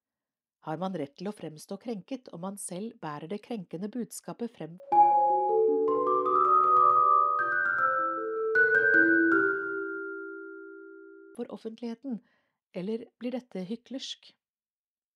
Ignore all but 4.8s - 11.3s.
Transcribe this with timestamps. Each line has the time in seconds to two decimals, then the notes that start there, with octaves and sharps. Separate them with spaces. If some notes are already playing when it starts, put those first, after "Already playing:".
Already playing: C#5
4.92 F4 G#5
5.11 C5
5.30 F#4
5.49 A4
5.68 D4
5.87 B4 C6
6.06 F#4 D6
6.26 G4 D#6
6.35 E6
6.45 D5 D#6
6.54 D6
6.64 B4 D#6
6.77 D6
6.83 D5
6.90 D#6
7.02 G4
7.21 D5
7.39 F4 G6
7.52 F#6
7.59 F4
7.66 F6
7.78 C5 E6
7.98 E4
8.17 A4
8.36 A4
8.55 A#4 F#6
8.74 C#5 G6
8.94 E4 F#6
9.13 E4
9.32 G4 F6